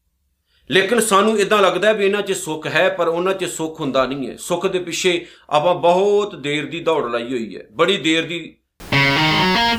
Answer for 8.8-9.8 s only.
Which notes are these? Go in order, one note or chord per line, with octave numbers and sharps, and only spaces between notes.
C#3
D#3
G#3
F#3
A#3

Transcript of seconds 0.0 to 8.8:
ਲੇਕਿਨ ਸਾਨੂੰ ਇਦਾਂ ਲੱਗਦਾ ਵੀ ਇਹਨਾਂ 'ਚ ਸੁੱਖ ਹੈ, ਪਰ ਉਹਨਾਂ 'ਚ ਸੁੱਖ ਹੁੰਦਾ ਨਹੀਂ ਹੈ। ਸੁੱਖ ਦੇ ਪਿੱਛੇ ਆਪਾਂ ਬਹੁਤ ਦੇਰ ਦੀ ਦੌੜ ਲਾਈ ਹੋਈ ਹੈ। ਬੜੀ ਦੇਰ ਦੀ